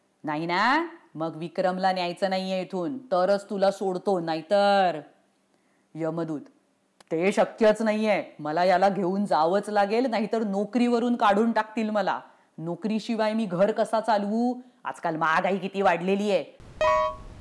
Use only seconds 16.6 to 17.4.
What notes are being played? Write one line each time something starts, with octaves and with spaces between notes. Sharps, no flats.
D#5 B5 C#6